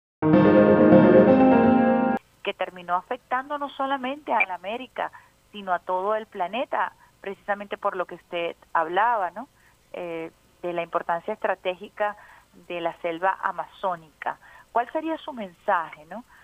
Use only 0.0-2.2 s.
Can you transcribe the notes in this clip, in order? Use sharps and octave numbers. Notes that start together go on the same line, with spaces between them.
D#3
F3
G#3
G#3
G#3
A#3
G#3
F3
F#3
G#3
C4
C4
A#3
C4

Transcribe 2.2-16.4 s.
que terminó afectando no solamente a la América, sino a todo el planeta, precisamente por lo que usted hablaba, ¿no? Eh, de la importancia estratégica de la selva amazónica. ¿Cuál sería su mensaje, ¿no?